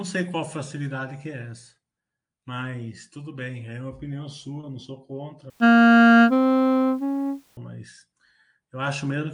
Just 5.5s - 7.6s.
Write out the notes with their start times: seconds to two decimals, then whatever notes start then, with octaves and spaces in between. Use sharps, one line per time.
5.62 A#3
6.31 C4
7.01 C#4